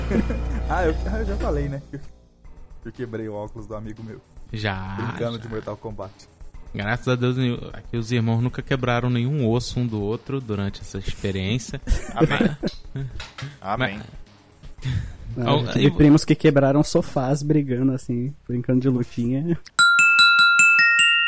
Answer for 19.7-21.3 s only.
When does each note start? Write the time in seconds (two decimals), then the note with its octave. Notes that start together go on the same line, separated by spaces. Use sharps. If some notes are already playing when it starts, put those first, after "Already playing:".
19.79 F6
19.99 E7
20.19 F6
20.39 F6
20.59 E7
20.79 A#6
20.99 F7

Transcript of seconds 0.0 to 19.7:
ah, eu, ah, eu já falei, né? que eu- Eu quebrei o óculos do amigo meu. Já. Brincando já. de Mortal Kombat. Graças a Deus, aqui os irmãos nunca quebraram nenhum osso um do outro durante essa experiência. Amém. Amém. Ah, tive primos que quebraram sofás brigando assim, brincando de lutinha.